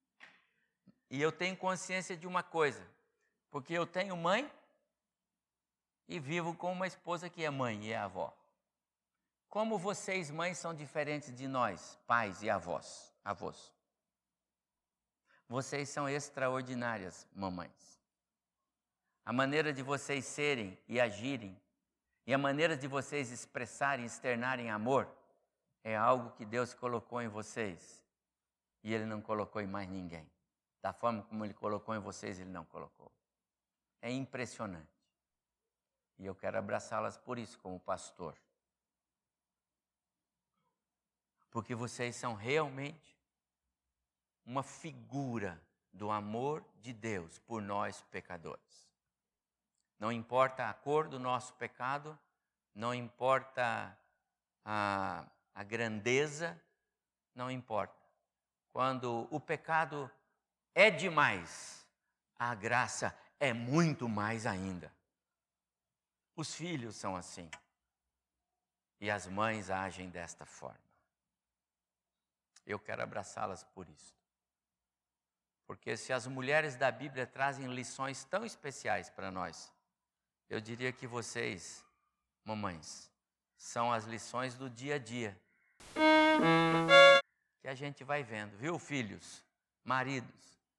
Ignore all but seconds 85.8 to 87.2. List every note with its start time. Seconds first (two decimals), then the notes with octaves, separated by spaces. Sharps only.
85.98 D#4
86.42 E3
86.90 C#5 F5